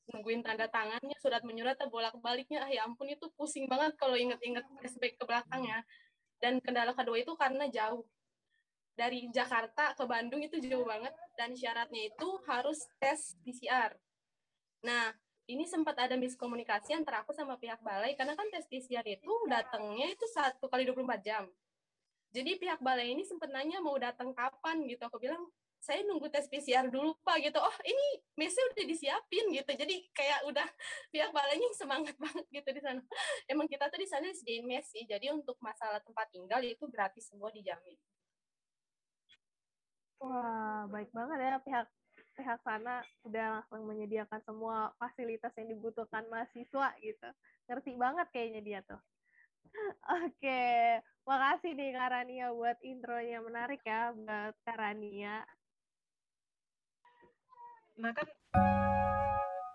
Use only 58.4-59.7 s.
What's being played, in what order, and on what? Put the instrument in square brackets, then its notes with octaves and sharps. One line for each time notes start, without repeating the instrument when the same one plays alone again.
[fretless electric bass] D#1 G2 G3 [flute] C#5 [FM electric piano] F#5 D#6 [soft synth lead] G#5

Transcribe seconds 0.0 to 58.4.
nungguin tanda tangannya, surat menyurat, bolak-baliknya, ah ya ampun itu pusing banget kalau inget-inget flashback ke belakangnya. Dan kendala kedua itu karena jauh. Dari Jakarta ke Bandung itu jauh banget, dan syaratnya itu harus tes PCR. Nah, ini sempat ada miskomunikasi antara aku sama pihak balai karena kan tes PCR itu datangnya itu satu kali 24 jam. Jadi pihak balai ini sempat nanya mau datang kapan gitu. Aku bilang saya nunggu tes PCR dulu pak gitu. Oh ini mesnya udah disiapin gitu. Jadi kayak udah pihak balainya semangat banget gitu di sana. Emang kita tuh di sana disediain mes sih. Jadi untuk masalah tempat tinggal itu gratis semua dijamin. Wah baik banget ya pihak pihak sana udah langsung menyediakan semua fasilitas yang dibutuhkan mahasiswa gitu. Ngerti banget kayaknya dia tuh. Oke, makasih nih Karania buat intronya menarik ya buat Karania. Nah kan